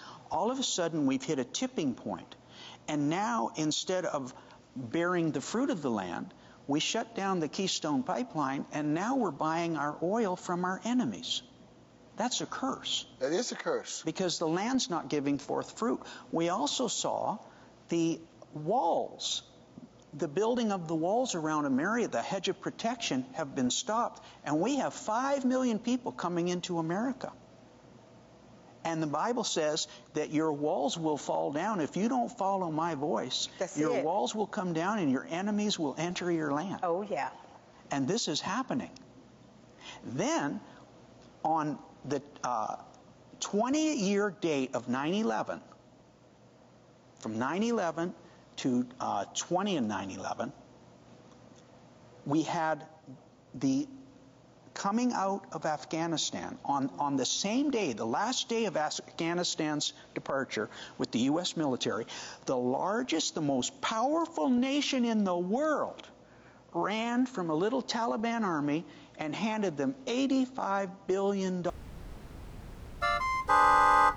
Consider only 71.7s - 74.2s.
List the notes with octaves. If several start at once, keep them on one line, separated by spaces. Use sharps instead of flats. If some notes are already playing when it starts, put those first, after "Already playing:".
D5 F5 E6
C6
D4 G#4 B4 C5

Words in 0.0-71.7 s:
all of a sudden we've hit a tipping point. And now, instead of bearing the fruit of the land, we shut down the Keystone Pipeline, and now we're buying our oil from our enemies. That's a curse. That is a curse. Because the land's not giving forth fruit. We also saw the walls, the building of the walls around America, the hedge of protection, have been stopped. And we have 5 million people coming into America. And the Bible says that your walls will fall down if you don't follow my voice. That's your it. walls will come down and your enemies will enter your land. Oh, yeah. And this is happening. Then, on the uh, 20 year date of 9 11, from 9 11 to uh, 20 and 9 11, we had the coming out of Afghanistan on, on the same day, the last day of Afghanistan's departure with the U.S. military, the largest, the most powerful nation in the world ran from a little Taliban army and handed them $85 billion